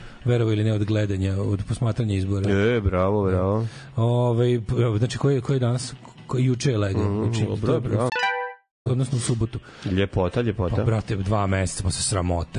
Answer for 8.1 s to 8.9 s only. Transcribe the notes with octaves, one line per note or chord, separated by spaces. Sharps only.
B4 G5 A5 B5